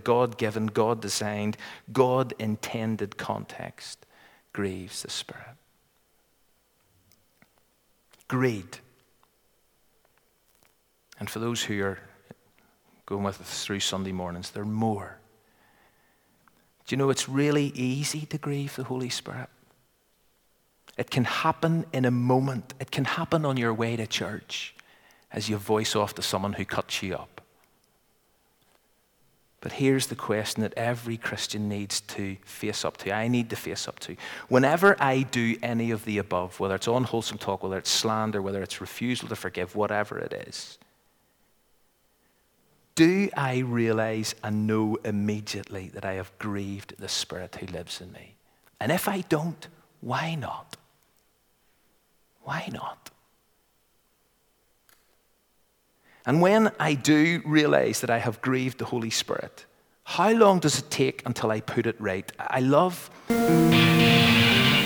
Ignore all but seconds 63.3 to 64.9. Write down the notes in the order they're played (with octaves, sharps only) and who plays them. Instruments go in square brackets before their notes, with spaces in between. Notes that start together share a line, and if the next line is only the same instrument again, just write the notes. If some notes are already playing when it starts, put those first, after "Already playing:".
Already playing: [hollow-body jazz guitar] A#3
E3
[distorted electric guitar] A#2 [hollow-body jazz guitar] A#3
[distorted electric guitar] A#2 [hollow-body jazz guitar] A#3
[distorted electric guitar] C3
A#2
[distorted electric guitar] A2 [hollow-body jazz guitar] A#3
[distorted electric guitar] A#2
[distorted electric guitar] C3 [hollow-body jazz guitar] G3
[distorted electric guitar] D3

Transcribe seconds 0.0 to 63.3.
God given, God designed, God intended context grieves the Spirit. Greed. And for those who are going with us through Sunday mornings, there are more. Do you know it's really easy to grieve the Holy Spirit? It can happen in a moment, it can happen on your way to church as your voice off to someone who cuts you up. But here's the question that every Christian needs to face up to. I need to face up to. Whenever I do any of the above, whether it's unwholesome talk, whether it's slander, whether it's refusal to forgive, whatever it is, do I realize and know immediately that I have grieved the Spirit who lives in me? And if I don't, why not? Why not? And when I do realize that I have grieved the Holy Spirit, how long does it take until I put it right? I love